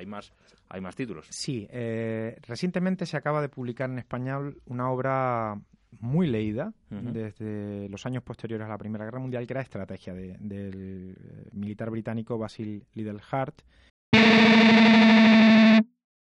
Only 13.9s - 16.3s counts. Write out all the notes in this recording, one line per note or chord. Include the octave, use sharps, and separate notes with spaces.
A3 A#3